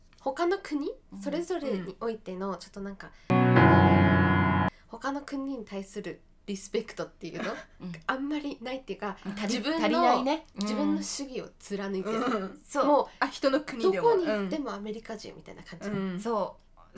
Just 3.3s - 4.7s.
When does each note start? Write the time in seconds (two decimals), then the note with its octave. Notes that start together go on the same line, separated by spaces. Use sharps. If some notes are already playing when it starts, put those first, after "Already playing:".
Already playing: B2 F#3 C#4 F#4
3.54 G1 F#2 E3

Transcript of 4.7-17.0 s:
他の国に対するリスペクトっていうの？うん。あんまりないっていうか足り自分の足りないね、自分のうん主義を貫いてる、うん。そう。もあ人のうど国でもこに行ってもアメリカ人みたいな感じ、うん。そう。